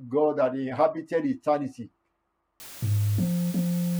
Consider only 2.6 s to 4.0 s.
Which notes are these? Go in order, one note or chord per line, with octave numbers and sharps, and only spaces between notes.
G#2
F3
F3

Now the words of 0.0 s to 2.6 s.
God that inhabited eternity.